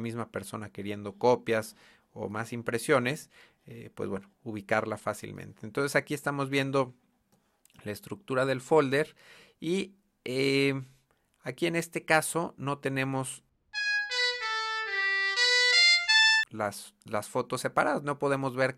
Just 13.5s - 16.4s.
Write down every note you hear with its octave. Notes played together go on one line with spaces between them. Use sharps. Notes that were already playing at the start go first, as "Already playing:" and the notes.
G#5
B4
A4
G4
B4
F5
A5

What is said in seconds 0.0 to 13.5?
misma persona queriendo copias o más impresiones, eh, pues bueno, ubicarla fácilmente. Entonces aquí estamos viendo la estructura del folder y eh, aquí en este caso no tenemos